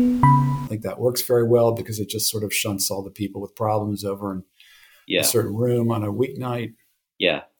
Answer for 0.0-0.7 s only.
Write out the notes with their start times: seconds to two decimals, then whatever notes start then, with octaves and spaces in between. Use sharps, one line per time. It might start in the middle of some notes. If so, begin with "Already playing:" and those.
Already playing: B3
0.23 C#3 B5